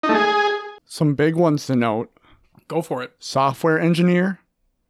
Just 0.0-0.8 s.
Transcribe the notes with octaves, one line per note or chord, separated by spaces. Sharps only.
D#4
A3
G#4